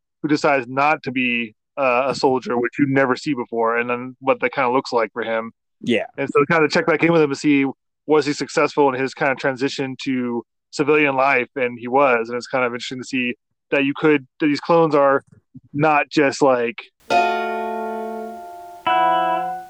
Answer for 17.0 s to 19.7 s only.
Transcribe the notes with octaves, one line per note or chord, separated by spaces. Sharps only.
A3 F4 F#4 D#5 A5 F6
F3 E4 F#5 F#6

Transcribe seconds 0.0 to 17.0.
who decides not to be uh, a soldier, which you never see before, and then what that kind of looks like for him. Yeah. And so kind of check back in with him to see was he successful in his kind of transition to civilian life, and he was. And it's kind of interesting to see that you could that these clones are not just like